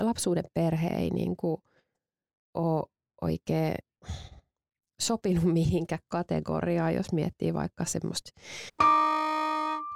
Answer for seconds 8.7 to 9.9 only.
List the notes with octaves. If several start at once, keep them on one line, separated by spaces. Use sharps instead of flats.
D#4 D6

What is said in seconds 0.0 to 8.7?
lapsuuden perhe ei niinku ole oikein sopinut mihinkä kategoriaan, jos miettii vaikka semmoista